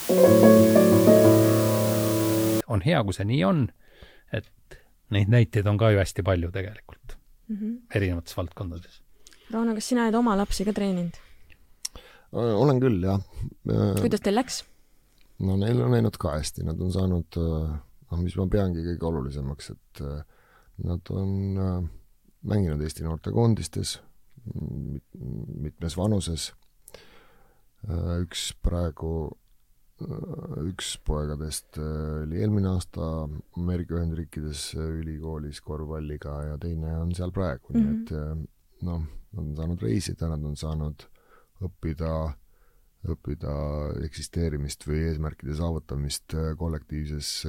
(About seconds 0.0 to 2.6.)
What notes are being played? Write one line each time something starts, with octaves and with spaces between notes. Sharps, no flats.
F#3 C#5
C5
A2 C#5
A3 C#5
A2
F#3 D5
A2
A3 D#5
A2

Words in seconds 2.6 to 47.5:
on hea, kui see nii on, et neid näiteid on ka ju hästi palju tegelikult mm -hmm. erinevates valdkondades. Rauno, kas sina oled oma lapsi ka treeninud? olen küll, jah. kuidas teil läks? no neil on läinud ka hästi, nad on saanud, noh, mis ma peangi kõige olulisemaks, et nad on mänginud Eesti noortekoondistes mitmes vanuses Äh, üks praegu, äh, üks poegadest äh, oli eelmine aasta Ameerika Ühendriikides ülikoolis korvpalliga ja teine on seal praegu mm, -hmm. nii mhm. et noh, nad on saanud reisida, nad on saanud õppida, õppida eksisteerimist või eesmärkide saavutamist kollektiivses